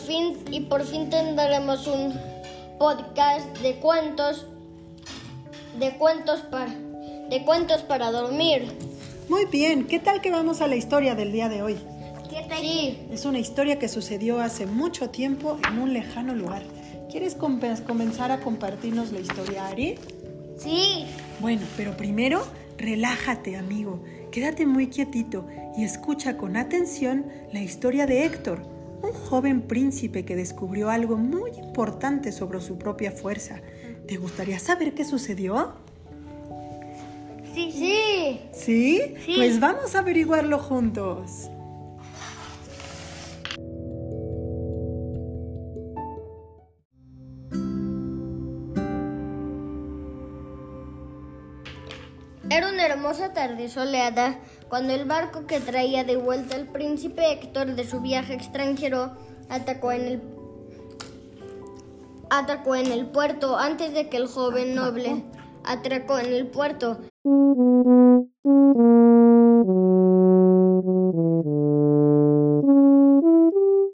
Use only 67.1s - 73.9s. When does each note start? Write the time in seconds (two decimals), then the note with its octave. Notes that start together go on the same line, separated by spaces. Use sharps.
67.26 C#4
67.55 B3
67.85 B3
68.45 C#4
68.75 A#3
69.64 F#3
70.83 F#3
71.13 E3
71.44 D3
72.63 C#4
73.22 E4
73.52 G4